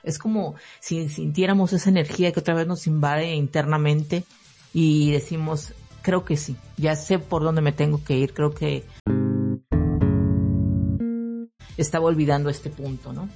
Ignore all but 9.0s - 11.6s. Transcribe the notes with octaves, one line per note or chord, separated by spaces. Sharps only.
G#2 C3
D#1 G#1 E2 D3
B1 F#2 A2 C#3
A#3